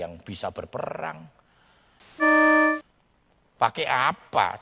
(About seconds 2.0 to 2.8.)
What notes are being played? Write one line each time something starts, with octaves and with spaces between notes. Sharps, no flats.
D#4 D5